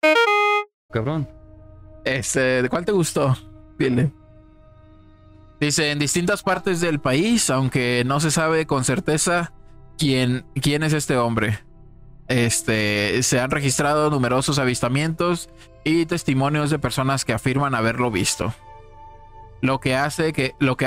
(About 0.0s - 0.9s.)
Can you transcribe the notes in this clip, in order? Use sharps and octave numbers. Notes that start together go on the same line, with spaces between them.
D#4
A#4
G#4